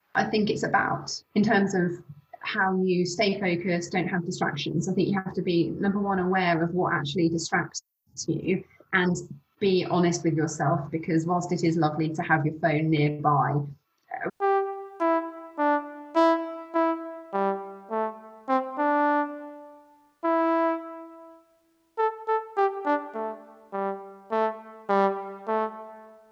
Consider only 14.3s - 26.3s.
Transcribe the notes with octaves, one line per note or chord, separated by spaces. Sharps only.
G4
E4
D4
E4
E4
G3
A3
C4
D4
E4
A4
A4
G4
D4
A3
G3
A3
G3
A3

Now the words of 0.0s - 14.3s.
I think it's about in terms of how you stay focused, don't have distractions. I think you have to be number one aware of what actually distracts you and be honest with yourself because whilst it is lovely to have your phone nearby, uh,